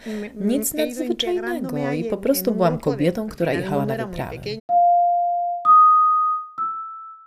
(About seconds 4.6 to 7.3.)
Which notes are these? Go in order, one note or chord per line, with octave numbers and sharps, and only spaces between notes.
F5
D#6
E6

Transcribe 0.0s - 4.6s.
Nic nadzwyczajnego i po prostu byłam kobietą, która jechała na wyprawę.